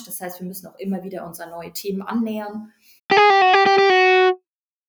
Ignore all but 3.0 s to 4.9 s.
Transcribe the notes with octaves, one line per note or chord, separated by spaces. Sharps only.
G4
G#4
G4
F#4
G4
G4
G4
F#4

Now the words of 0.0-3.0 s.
Das heißt, wir müssen auch immer wieder unsere neue Themen annähern.